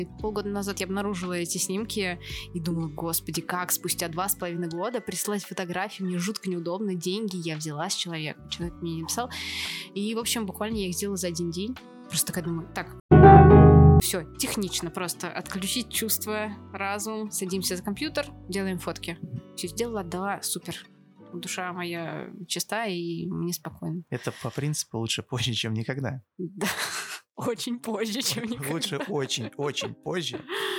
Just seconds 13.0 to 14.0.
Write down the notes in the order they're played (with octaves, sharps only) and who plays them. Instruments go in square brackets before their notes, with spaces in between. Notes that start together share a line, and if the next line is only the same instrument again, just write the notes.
[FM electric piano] E2 C3 D#3 G#3 [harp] F#4
[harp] G4
F#4
[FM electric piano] E2 C3 D#3 G#3 [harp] G#4